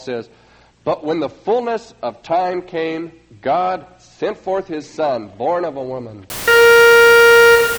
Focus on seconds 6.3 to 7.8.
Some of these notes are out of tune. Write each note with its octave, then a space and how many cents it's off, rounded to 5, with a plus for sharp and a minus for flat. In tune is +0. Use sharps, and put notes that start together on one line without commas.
A#4 +5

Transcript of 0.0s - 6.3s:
says, But when the fullness of time came, God sent forth his Son, born of a woman,